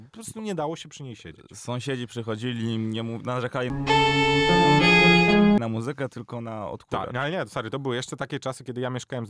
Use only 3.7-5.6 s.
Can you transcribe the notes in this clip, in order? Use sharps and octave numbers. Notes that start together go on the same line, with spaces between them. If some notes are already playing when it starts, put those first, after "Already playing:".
Already playing: C#3
A4
F3
D3
F3 G#4
F3
G#3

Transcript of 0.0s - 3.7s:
Po prostu nie dało się przy niej siedzieć. Sąsiedzi przychodzili, nie narzekali